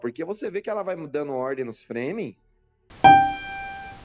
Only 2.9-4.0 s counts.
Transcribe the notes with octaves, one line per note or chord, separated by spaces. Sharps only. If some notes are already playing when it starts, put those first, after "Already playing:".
G5